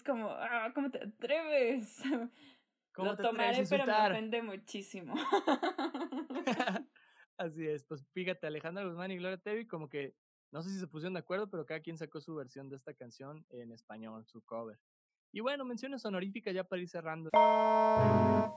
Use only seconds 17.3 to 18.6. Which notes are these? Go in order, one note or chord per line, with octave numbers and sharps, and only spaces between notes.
A3 D#5 A#5
G2 B2 G#3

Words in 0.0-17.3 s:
como, ah, ¿cómo te atreves? ¿Cómo Lo te tomaré, pero me ofende muchísimo. Así es, pues fíjate, Alejandra Guzmán y Gloria Tevi como que no sé si se pusieron de acuerdo, pero cada quien sacó su versión de esta canción en español, su cover. Y bueno, menciones honoríficas ya para ir cerrando